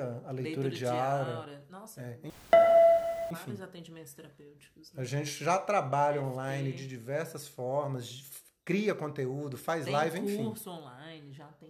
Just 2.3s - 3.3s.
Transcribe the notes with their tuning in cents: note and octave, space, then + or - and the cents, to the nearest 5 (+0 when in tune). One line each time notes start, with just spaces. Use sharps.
E5 +25